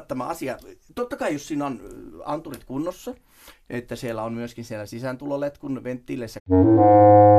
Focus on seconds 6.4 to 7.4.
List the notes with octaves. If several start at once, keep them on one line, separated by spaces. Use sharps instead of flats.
F#2
A2
G#2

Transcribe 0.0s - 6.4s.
tämä asia. Totta kai jos siinä on äh, anturit kunnossa, että siellä on myöskin siellä sisääntuloletkun venttiileissä